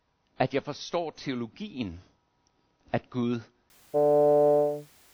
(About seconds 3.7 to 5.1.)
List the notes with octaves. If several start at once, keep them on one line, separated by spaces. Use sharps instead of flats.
D3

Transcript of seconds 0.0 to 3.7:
at jeg forstår teologien, at Gud